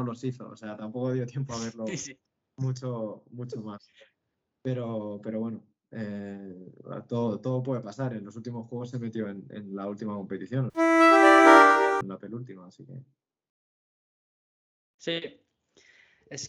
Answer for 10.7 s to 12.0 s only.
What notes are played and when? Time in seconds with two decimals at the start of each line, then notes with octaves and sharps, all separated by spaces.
10.77 E4
10.99 E5
11.11 G4
11.22 D5
11.45 D4 A#4
11.69 A#4
11.79 G4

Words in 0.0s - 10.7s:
los hizo. O sea, tampoco dio tiempo a verlo Sí, sí. mucho, mucho más. Pero, pero bueno, eh, todo, todo puede pasar. En los últimos juegos se metió en, en la última competición,